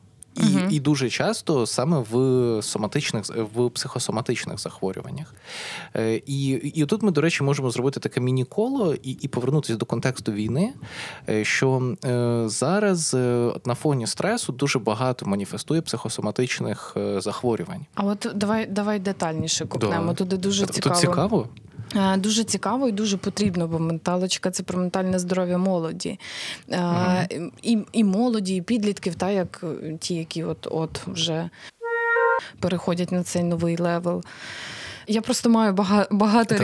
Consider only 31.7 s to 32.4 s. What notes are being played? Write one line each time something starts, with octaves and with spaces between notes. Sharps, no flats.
A#4
C5